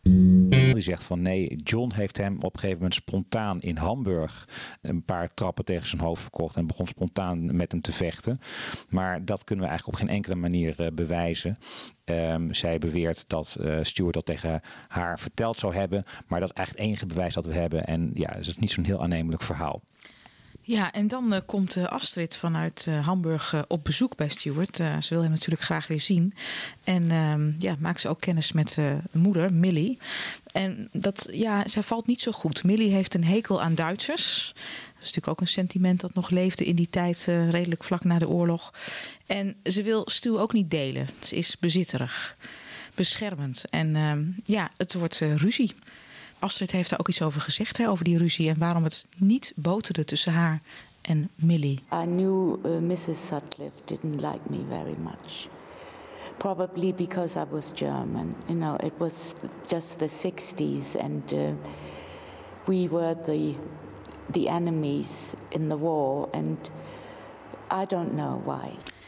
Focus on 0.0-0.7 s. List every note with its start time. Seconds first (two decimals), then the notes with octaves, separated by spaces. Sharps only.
0.06 F#2
0.52 C3